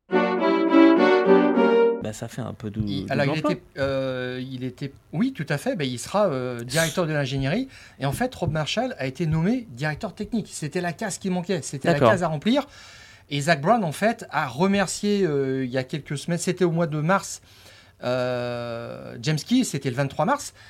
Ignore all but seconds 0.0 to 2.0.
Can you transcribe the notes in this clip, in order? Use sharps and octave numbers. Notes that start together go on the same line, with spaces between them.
F#3 A#3 D4 F#4
G3 C#4 E4
G3 C#4 E4
F#3 A#3 D4 F#4
F#3 B3 D4 G4
G3 A#3 C#4 A#4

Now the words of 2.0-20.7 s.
Bah, ça fait un peu de. Il, de alors, il l'emploi. était, euh, il était, oui, tout à fait. ben, il sera euh, directeur de l'ingénierie. Et en fait, Rob Marshall a été nommé directeur technique. C'était la case qui manquait. C'était la case à remplir. Et Zach Brown, en fait, a remercié euh, il y a quelques semaines. C'était au mois de mars. Euh, James Key, c'était le 23 mars,